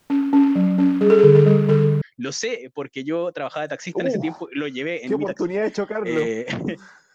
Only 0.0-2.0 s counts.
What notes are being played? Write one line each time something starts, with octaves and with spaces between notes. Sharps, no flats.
C#4
C#4
F#3
C#4
G3 G#4
A4
D3 G#4
A4
G3
D3 A4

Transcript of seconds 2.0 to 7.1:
Lo sé porque yo trabajaba de taxista en ese tiempo y lo llevé en qué oportunidad de chocarlo. Eh,